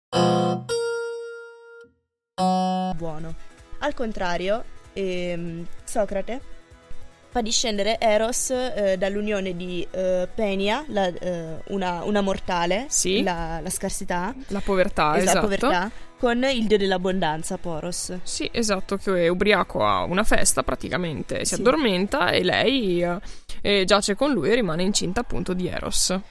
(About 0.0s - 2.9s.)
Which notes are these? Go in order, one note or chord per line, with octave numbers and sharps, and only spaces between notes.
B2 F3 G#3
A#4
F#3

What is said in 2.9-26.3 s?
buono. Al contrario, ehm, Socrate fa discendere Eros eh, dall'unione di eh, Penia, la, eh, una, una, mortale, sì. la, la, scarsità, la povertà, esatto. La povertà, con il dio dell'abbondanza, Poros. Sì, esatto, che è ubriaco a una festa praticamente, si sì. addormenta e lei eh, giace con lui e rimane incinta appunto di Eros.